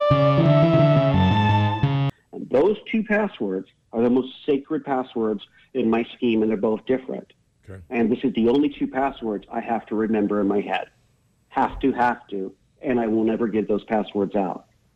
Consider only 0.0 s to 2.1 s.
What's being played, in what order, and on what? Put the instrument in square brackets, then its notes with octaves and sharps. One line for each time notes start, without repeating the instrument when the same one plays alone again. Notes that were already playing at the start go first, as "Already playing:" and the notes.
Already playing: [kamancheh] D5
[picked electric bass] C#3
E3
[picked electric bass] D3 [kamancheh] E5
[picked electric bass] E3
C#3
D3
C#3
[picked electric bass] F#2 [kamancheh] A5
[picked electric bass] G#2
G#2
C#3